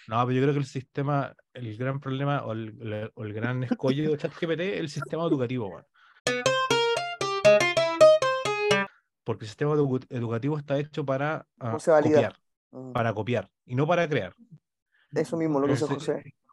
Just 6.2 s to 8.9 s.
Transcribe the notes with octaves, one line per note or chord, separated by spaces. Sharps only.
B3
C5
A#4
F5
G4
G#3
F4
E4
D#5
C5
G#4
G3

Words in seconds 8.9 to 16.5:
Porque el sistema edu- educativo está hecho para ah, copiar, Mm, para copiar y no para crear. Eso mismo, lo que dice José.